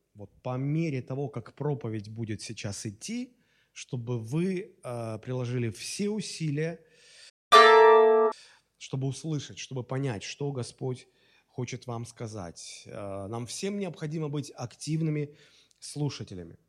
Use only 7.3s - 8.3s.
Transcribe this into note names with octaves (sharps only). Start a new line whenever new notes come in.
A#3 A4 E5 D6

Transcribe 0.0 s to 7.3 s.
вот по мере того, как проповедь будет сейчас идти, чтобы вы э, приложили все усилия,